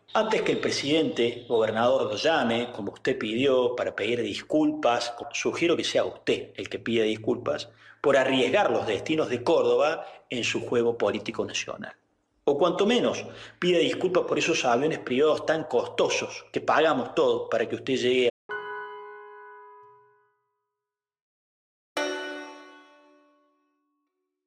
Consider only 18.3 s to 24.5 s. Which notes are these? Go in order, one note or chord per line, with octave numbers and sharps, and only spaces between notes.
G#4 B5 C6 F#6
D4 F#4